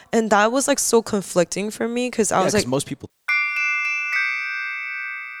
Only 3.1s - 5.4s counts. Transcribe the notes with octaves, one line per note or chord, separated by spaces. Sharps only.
D6 F#6 C7 D7
D7 E7
D7 E7
D#6 G6 B6 C#7